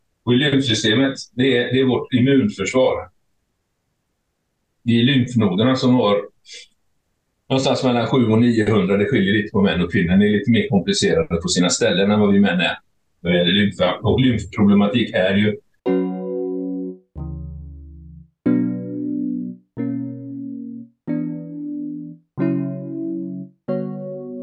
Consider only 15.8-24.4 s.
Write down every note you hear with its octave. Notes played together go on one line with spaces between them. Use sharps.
F#3 C#4 F#4 B4
D2 C#3 E3
B2 F#3 B3 D4
B2 A#3 C#4
E3 B3 D4
C#3 F#3 C#4 E4
D3 G3 B3 F#4 C#5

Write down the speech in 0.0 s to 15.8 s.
Och i lymfsystemet, det är, det är vårt immunförsvar. Det är lymfnoderna som har någonstans mellan 700 och 900. Det skiljer lite på män och kvinnor. det är lite mer komplicerade på sina ställen än vad vi män är. Och lymfproblematik är ju